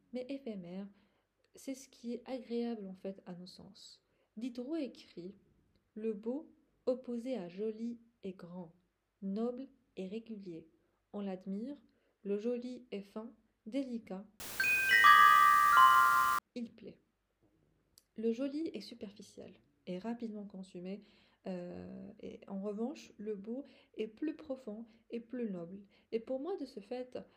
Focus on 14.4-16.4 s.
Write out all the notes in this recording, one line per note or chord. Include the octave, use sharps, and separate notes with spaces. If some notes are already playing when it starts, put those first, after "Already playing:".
G6 D#7
A#6 B6 F#7
D6 D#6 G#6 A#6
C6 F6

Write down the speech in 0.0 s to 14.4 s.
mais éphémère. C'est ce qui est agréable en fait à nos sens. Diderot écrit Le beau, opposé à joli grand, noble et régulier. On l'admire, le joli est fin, délicat,